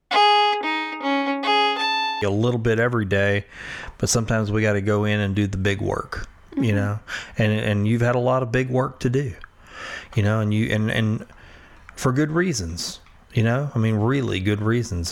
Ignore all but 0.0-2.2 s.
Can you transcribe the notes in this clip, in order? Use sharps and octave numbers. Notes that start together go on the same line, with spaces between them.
G#4
D#4
C#4
G#4
A5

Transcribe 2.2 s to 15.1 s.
a little bit every day, but sometimes we got to go in and do the big work, you know. And and you've had a lot of big work to do, you know, and you and and for good reasons, you know. I mean, really good reasons.